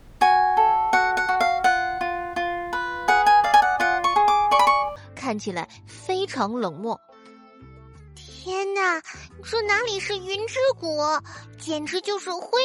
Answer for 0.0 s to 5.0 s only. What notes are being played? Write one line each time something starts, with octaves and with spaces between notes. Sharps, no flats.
F#4 G#5
A4
F#4 F#5
F#5
F#4
F5
F4 F#5
F4
F4
B4
G#4 F#5
G#5
D5 F5
G#5
F#5
F4 F#5
C#6
G#4
D6
D5 C#6
B5
C#6